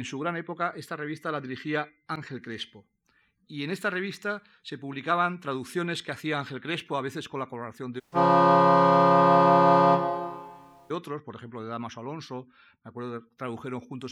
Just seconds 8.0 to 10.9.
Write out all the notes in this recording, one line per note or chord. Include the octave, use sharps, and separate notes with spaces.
C#3 F3